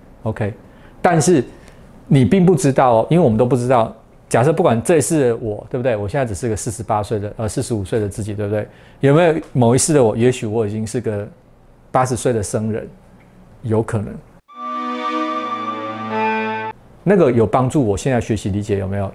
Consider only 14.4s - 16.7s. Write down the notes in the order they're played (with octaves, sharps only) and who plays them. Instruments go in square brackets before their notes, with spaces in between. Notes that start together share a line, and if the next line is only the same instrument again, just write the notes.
[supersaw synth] B3 D#4 [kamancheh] D6
[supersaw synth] A2
[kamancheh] A3